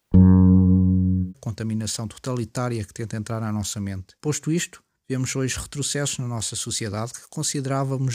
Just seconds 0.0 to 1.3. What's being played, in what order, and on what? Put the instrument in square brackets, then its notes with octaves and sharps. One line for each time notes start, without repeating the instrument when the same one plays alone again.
[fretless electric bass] F#2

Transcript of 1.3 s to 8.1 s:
contaminação totalitária que tente entrar na nossa mente. Posto isto, vemos hoje retrocessos na nossa sociedade que considerávamos